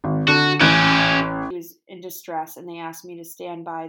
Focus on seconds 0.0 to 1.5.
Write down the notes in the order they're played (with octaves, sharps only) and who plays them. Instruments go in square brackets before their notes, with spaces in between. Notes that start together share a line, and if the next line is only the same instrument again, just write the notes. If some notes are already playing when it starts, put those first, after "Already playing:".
[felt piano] G#1
[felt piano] D3 [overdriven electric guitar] F#4
[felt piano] A1 F#6 G#6 [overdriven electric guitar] C#4 G4